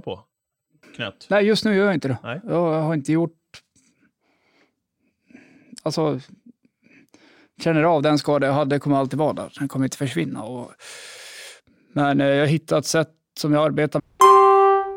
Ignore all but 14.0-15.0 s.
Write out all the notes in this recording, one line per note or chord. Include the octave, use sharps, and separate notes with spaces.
G4 C6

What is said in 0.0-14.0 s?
på? Knät? nej, just nu gör jag inte det. Nej. Jag har inte gjort... Alltså, känner av den skada jag hade kommer alltid vara där. Den kommer inte försvinna. Och, men eh, jag har hittat ett sätt som jag arbetar